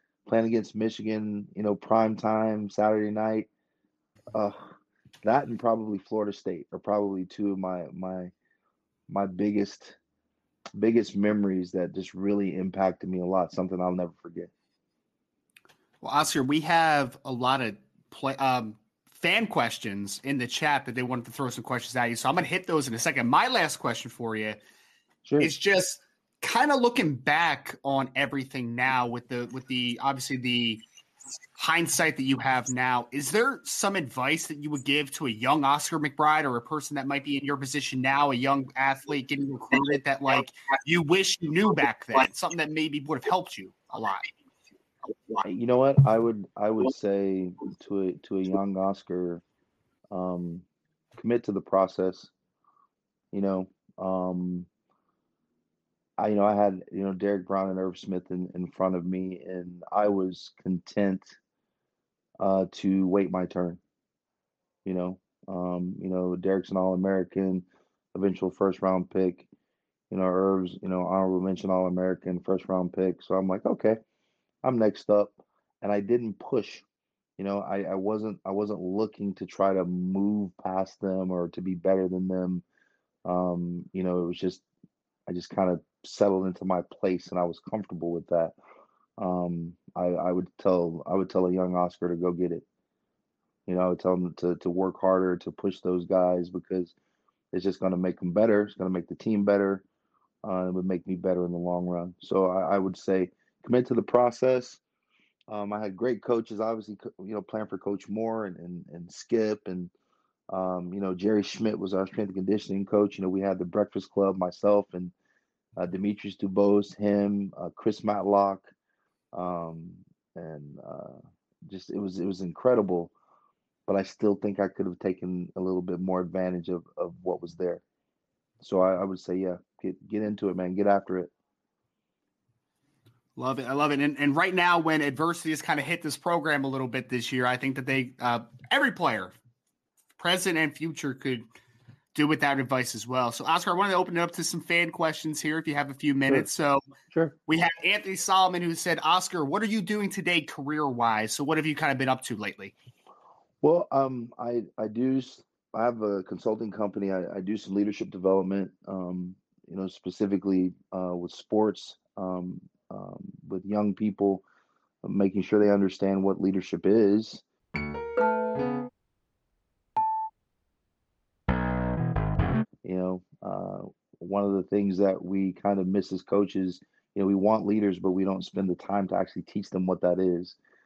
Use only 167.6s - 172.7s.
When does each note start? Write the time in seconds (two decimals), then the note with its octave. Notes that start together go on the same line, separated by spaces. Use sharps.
167.74 D2 C#7
167.94 A#4
168.17 A3 B4 A5
168.55 C#3 B3
169.97 A5
171.48 B1
171.97 B2 E3
172.15 G#1
172.38 F1 F2 G#2 C#3
172.52 C3 A3